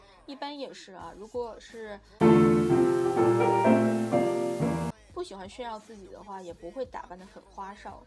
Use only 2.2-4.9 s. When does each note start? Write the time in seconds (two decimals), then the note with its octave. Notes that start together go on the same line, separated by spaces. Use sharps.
2.21 E2 D3 A3 F4 A4
2.69 C3 F3 C4
3.05 G4
3.16 A#2 G3 A#3 F4 A4
3.40 G4 A#4
3.64 A#2 A3 C4 C5 E5
4.12 C3 F3 A#3 D5 F5
4.60 E2 E3 A#3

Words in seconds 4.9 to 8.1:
不喜欢炫耀自己的话，也不会打扮得很花哨。